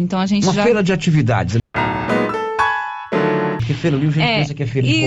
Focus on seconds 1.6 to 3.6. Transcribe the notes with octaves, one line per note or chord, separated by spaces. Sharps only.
D1 B1 A#5
A#2 F#3 G#3 B3 D#4
A4 E6
G#5 A5 B5 C#6 F#6 G#6
D3 D#3 F3 F#3 A3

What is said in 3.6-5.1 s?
porque feira livre a gente pensa que é feira de isso.